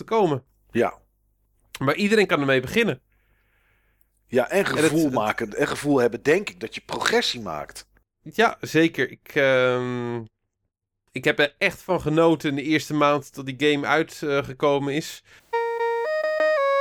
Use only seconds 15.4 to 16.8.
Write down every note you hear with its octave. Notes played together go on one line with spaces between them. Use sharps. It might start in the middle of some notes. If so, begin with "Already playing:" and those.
A#4
A#4
D#5
D#5
D#5
C#5